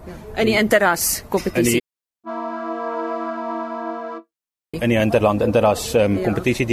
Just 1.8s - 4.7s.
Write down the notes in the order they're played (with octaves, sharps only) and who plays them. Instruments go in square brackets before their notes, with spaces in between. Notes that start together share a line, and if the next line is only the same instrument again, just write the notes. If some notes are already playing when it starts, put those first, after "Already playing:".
[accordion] A#3 E4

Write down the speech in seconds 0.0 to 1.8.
Ja. In die interras kompetisie.